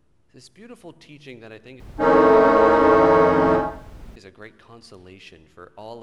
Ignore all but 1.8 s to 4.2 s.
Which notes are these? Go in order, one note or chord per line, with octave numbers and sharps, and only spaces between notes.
F2 A2 D#3 A3 C#4 D#4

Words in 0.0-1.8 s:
this beautiful teaching that I think